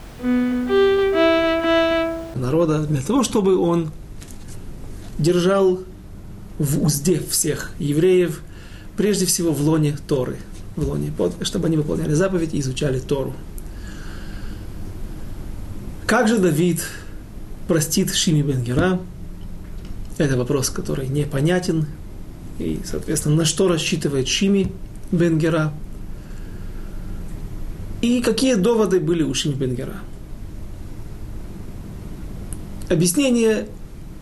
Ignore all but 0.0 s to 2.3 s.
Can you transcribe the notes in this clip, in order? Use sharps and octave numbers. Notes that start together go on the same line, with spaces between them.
B3
G4
E4
E4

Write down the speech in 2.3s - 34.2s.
народа, для того, чтобы он держал в узде всех евреев, прежде всего в лоне Торы, в лоне, чтобы они выполняли заповедь и изучали Тору. Как же Давид простит Шими Бенгера? Это вопрос, который непонятен, и, соответственно, на что рассчитывает Шими Бенгера. И какие доводы были у Шими Бенгера. Объяснение